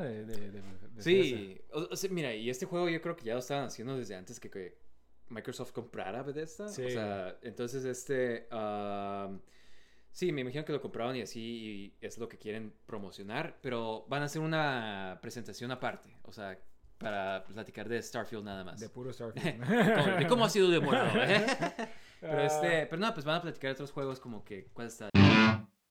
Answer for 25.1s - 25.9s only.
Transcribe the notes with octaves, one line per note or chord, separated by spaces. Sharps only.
G2
D3
A2